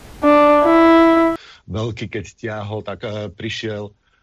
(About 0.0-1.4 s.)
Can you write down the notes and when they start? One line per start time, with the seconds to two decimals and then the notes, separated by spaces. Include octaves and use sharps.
0.24 D4
0.64 E4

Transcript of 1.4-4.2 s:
veľký, keď tiahol, tak uh, prišiel